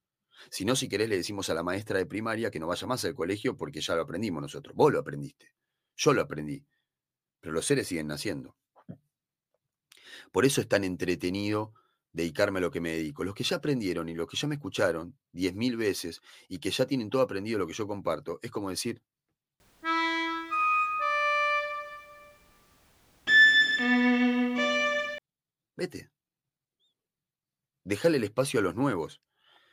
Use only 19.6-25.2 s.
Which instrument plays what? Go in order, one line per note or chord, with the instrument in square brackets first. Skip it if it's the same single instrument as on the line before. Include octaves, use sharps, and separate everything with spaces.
[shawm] E4
D#6
D5
[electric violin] A6
B3
D5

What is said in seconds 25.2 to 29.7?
vete. Dejale el espacio a los nuevos.